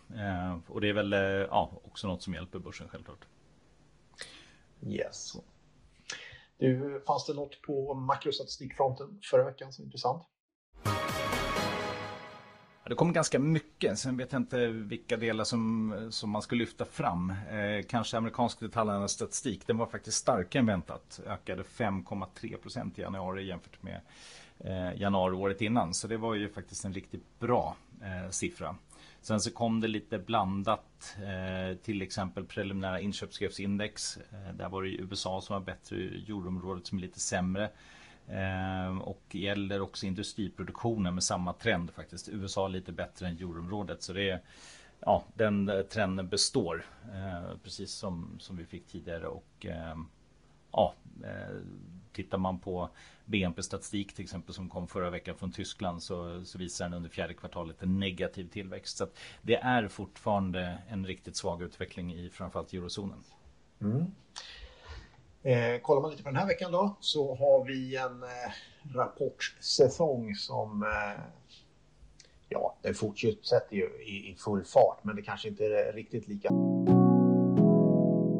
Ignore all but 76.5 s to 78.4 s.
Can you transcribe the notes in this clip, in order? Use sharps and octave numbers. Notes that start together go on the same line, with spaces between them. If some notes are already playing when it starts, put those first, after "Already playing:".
Already playing: B2 F#3 C#4 E4
B2 F#3 C#4 F#4
E3 G#3 E4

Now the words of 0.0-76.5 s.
Eh, och det är väl eh, ja, också något som hjälper börsen självklart. Yes. Så. Du, fanns det något på makrostatistikfronten förra veckan som är intressant? Ja, det kom ganska mycket. Sen vet jag inte vilka delar som, som man ska lyfta fram. Eh, kanske amerikansk detaljhandels statistik. Den var faktiskt starkare än väntat. Ökade 5,3 procent i januari jämfört med eh, januari året innan. Så det var ju faktiskt en riktigt bra eh, siffra. Sen så kom det lite blandat. Eh, till exempel preliminära inköpschefsindex. Eh, där var det USA som var bättre, euroområdet som är lite sämre. Eh, och gäller också industriproduktionen med samma trend faktiskt. USA lite bättre än euroområdet. Så det är, ja, den trenden består. Eh, precis som, som vi fick tidigare. Och eh, ja, eh, tittar man på BNP-statistik till exempel som kom förra veckan från Tyskland så, så visar den under fjärde kvartalet en negativ tillväxt. Så det är fortfarande en riktigt svag utveckling i framförallt eurozonen. Mm. Eh, kollar man lite på den här veckan då så har vi en eh, rapportsäsong som eh, ja, den fortsätter ju i, i, full fart men det kanske inte är riktigt lika